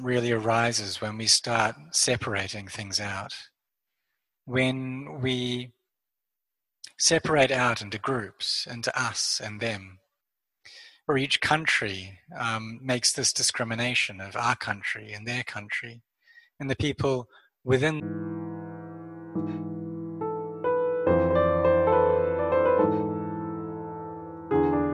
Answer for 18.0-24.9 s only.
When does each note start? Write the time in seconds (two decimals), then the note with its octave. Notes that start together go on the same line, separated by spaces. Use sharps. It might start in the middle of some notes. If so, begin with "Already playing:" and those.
Already playing: G#2 E3
19.35 G#2 E3
20.21 A4
20.64 B4
21.06 F2 E3 C5
21.30 C5
21.35 D5
21.65 C5
21.87 A4
21.92 B4
22.39 D5
22.52 C5
22.65 B4
22.79 G#2 E3 A4
24.51 E2 D3 G#4
24.73 D4